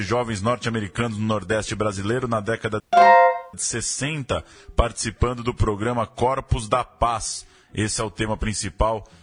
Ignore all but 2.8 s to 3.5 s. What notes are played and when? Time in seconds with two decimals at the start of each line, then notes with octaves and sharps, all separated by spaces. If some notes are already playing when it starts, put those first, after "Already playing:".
2.93 F5
2.97 C5
3.01 A#5